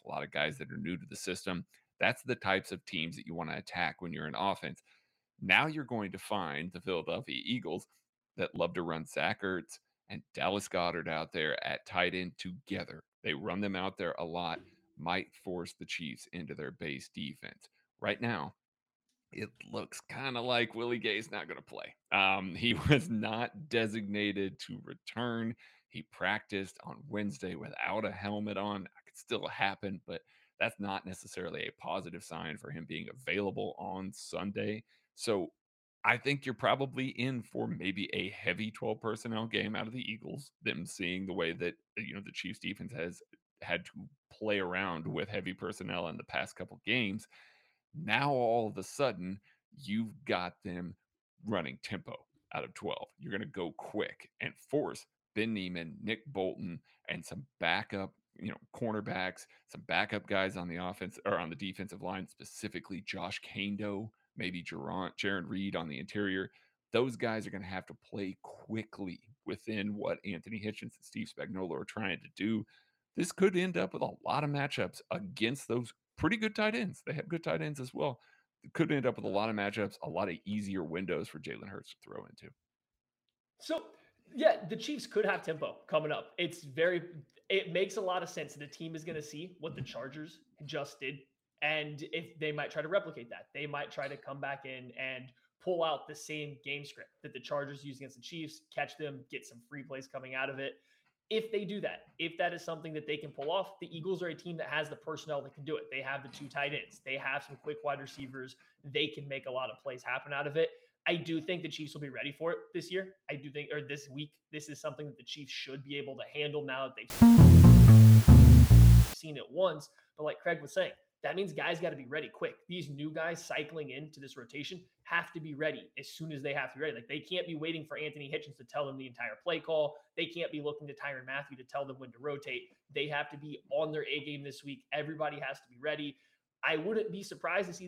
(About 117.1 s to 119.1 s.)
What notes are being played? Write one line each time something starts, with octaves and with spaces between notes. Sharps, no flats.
A#3
F2 B2 E3
B1 A#2 F3
A2
D2 G#2 B2
A#1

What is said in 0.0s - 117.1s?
a lot of guys that are new to the system. That's the types of teams that you want to attack when you're in offense. Now you're going to find the Philadelphia Eagles that love to run Zach Ertz and Dallas Goedert out there at tight end together. They run them out there a lot, might force the Chiefs into their base defense. Right now, it looks kind of like Willie Gay's not going to play. Um, he was not designated to return. He practiced on Wednesday without a helmet on. It could still happen, but that's not necessarily a positive sign for him being available on Sunday. So I think you're probably in for maybe a heavy 12 personnel game out of the Eagles, them seeing the way that uh, you know the Chiefs defense has had to play around with heavy personnel in the past couple games. Now all of a sudden, you've got them running tempo out of 12. You're going to go quick and force Ben Niemann, Nick Bolton, and some backup, you know, cornerbacks, some backup guys on the offense or on the defensive line, specifically Josh Kaindoh maybe Jarrett, Jarran Reed on the interior. Those guys are going to have to play quickly within what Anthony Hitchens and Steve Spagnuolo are trying to do. This could end up with a lot of matchups against those pretty good tight ends. They have good tight ends as well. It could end up with a lot of matchups, a lot of easier windows for Jalen Hurts to throw into. So yeah, the Chiefs could have tempo coming up. It's very it makes a lot of sense. The team is going to see what the mm-hmm. Chargers just did. And if they might try to replicate that, they might try to come back in and pull out the same game script that the Chargers use against the Chiefs, catch them, get some free plays coming out of it. If they do that, if that is something that they can pull off, the Eagles are a team that has the personnel that can do it. They have the two tight ends, they have some quick wide receivers. They can make a lot of plays happen out of it. I do think the Chiefs will be ready for it this year. I do think, or this week, this is something that the Chiefs should be able to handle now that they've